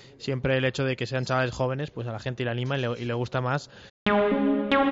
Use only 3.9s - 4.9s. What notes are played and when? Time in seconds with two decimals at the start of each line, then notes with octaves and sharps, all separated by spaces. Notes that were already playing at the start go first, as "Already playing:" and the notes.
4.06 G#3
4.31 C#4
4.71 C#4